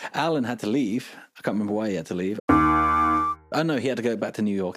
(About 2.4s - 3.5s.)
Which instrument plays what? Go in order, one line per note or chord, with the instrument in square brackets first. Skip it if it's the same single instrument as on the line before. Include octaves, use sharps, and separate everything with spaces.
[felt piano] D#2 [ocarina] D6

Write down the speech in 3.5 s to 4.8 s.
Oh no, he had to go back to New York.